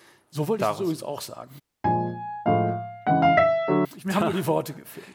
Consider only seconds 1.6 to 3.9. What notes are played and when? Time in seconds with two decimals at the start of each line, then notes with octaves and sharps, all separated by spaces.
1.84 A#2 F3 G#3 G#5
2.45 A2 F3 G#3 F5
3.07 C#3 E3 G#3 F#5
3.22 F5
3.37 E5
3.68 D3 F#3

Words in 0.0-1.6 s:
so wollte daraus, ich es übrigens auch sagen.